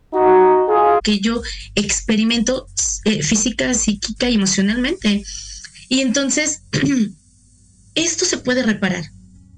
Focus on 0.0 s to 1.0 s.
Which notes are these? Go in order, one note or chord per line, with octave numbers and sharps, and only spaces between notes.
D#4 F#4
F4 G#4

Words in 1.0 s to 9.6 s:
que yo experimento eh, física, psíquica y emocionalmente. Y entonces esto se puede reparar.